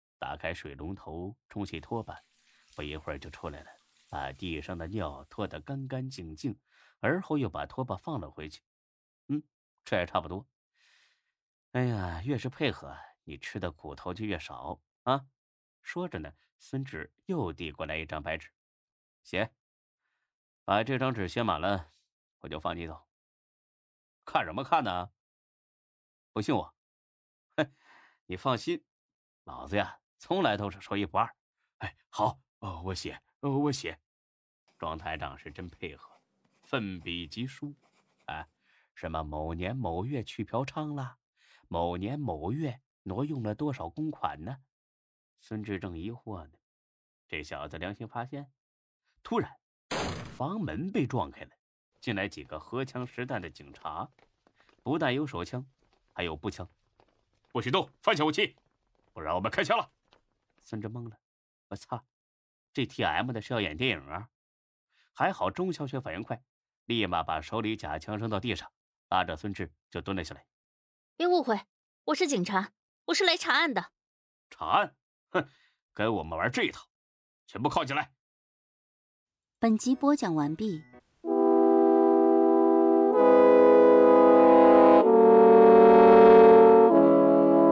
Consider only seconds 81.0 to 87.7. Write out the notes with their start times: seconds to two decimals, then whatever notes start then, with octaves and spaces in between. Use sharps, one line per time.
81.24 B3 E4 G4
83.13 G#3 C4 E4 G#4 B4
85.02 G3 A#3 C#4 F#4 A4
86.90 E3 G#3 C#4 E4